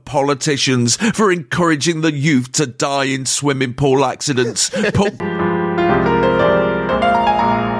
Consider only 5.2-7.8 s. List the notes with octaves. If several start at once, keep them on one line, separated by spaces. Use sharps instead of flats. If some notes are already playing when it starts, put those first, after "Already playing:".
Already playing: G2 F3 G#3 G4
G2 F3 G#3
F4
C2 C3 F3 G#3 G4
A#4
C5
C2 C3 F3 G#3 D5
A#1 A#2 G#3 C5
F5
A#5
G#5
A#1 A#2 G#3 A#5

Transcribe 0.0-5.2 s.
politicians for encouraging the youth to die in swimming pool accidents, put